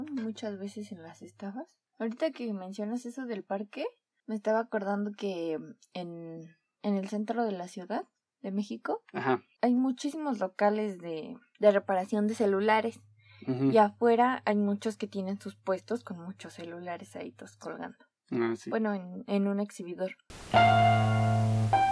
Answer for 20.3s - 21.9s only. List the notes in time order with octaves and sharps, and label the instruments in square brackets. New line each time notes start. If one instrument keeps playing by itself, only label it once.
[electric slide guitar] A2 [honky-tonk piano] F5 F#5
[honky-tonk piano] G5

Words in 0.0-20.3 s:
Muchas veces en las estafas. Ahorita que mencionas eso del parque, me estaba acordando que en en el centro de la ciudad de México, hay muchísimos locales de, de reparación de celulares. Y afuera hay muchos que tienen sus puestos con muchos celulares ahí todos colgando. Ah, bueno, en, en un exhibidor.